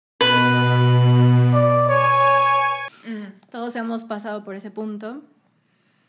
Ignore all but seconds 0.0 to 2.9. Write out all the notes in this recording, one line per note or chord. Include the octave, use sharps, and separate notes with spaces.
B2 B4
D5
C#5 G#5